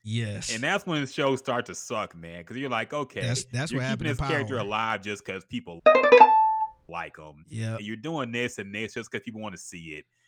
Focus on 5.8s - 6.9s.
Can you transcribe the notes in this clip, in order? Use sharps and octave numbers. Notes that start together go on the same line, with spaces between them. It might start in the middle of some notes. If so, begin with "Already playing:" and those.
D#5
C5
D5
B4
A5